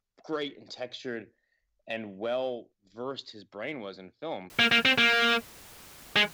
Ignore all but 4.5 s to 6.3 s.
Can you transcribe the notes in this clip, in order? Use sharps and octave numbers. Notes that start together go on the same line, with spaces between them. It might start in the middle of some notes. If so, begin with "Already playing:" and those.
A#3
A#3
C4
A#3
G#3